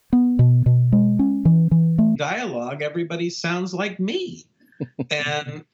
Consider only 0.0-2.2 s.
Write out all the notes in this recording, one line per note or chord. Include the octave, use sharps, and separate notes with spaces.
B3
B2
B2
G#3
C#4
E3
E3
A3